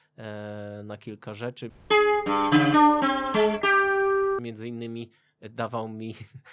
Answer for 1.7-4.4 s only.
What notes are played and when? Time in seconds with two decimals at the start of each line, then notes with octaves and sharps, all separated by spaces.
1.90 G#4
2.26 G2
2.52 C#3
2.73 D4
3.02 C4
3.34 G#3
3.63 G4